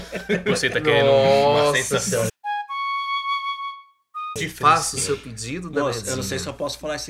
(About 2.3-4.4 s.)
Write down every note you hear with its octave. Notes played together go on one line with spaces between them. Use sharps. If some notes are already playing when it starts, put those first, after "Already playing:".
G#5
C#6
D#6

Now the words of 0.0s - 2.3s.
Você tá querendo uma Nossa sensação Senhora.